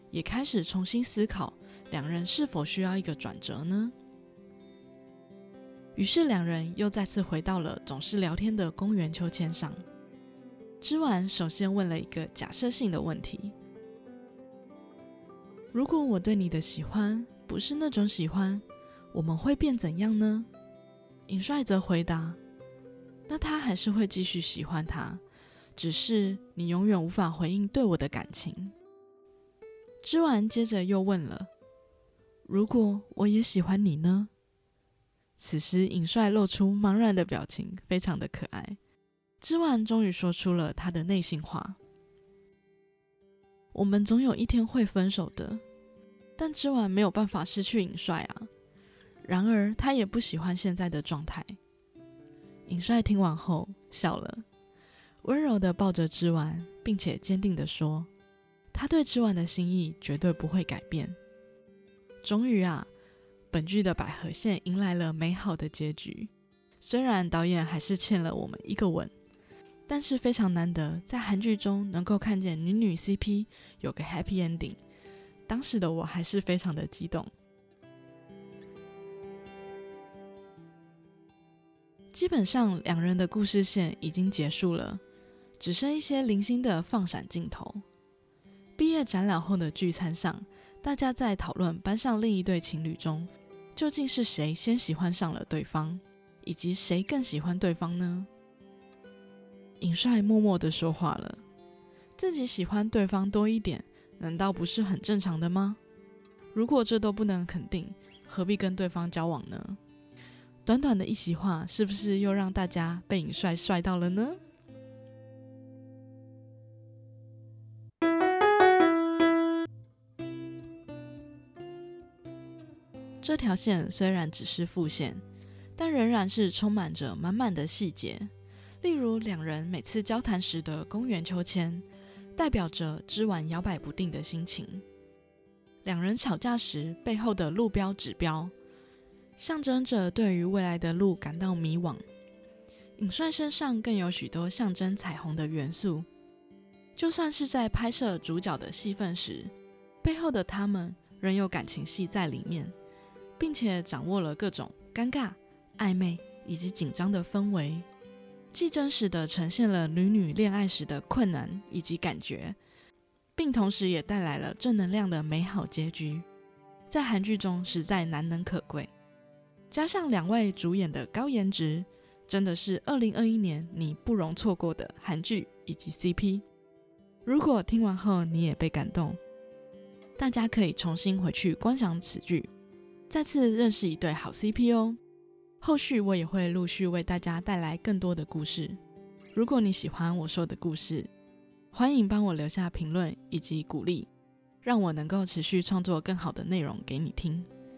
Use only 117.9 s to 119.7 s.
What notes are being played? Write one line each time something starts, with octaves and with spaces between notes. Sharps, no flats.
E4
F#4
G#4
F#4
E4
E4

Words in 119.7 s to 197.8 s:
这条线虽然只是副线，但仍然是充满着满满的细节。例如，两人每次交谈时的公园秋千，代表着织完摇摆不定的心情。两人吵架时背后的路标指标，象征着对于未来的路感到迷惘。尹帅身上更有许多象征彩虹的元素，就算是在拍摄主角的戏份时，背后的他们仍有感情戏在里面，并且掌握了各种尴尬、暧昧以及紧张的氛围，既真实的呈现了女女恋爱时的困难以及感觉，并同时也带来了正能量的美好结局，在韩剧中实在难能可贵。加上两位主演的高颜值。真的是二零二一年你不容错过的韩剧以及 CP。如果听完后你也被感动，大家可以重新回去观赏此剧，再次认识一对好 CP 哦。后续我也会陆续为大家带来更多的故事。如果你喜欢我说的故事，欢迎帮我留下评论以及鼓励，让我能够持续创作更好的内容给你听。